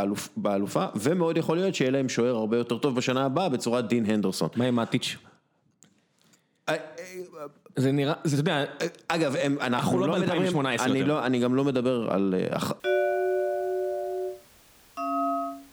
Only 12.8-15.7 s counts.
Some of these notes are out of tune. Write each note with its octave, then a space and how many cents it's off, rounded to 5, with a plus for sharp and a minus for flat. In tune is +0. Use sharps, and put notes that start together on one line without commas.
F#4 +5 D5 +0 F5 +0
C#4 +0 F5 -35 D#6 +35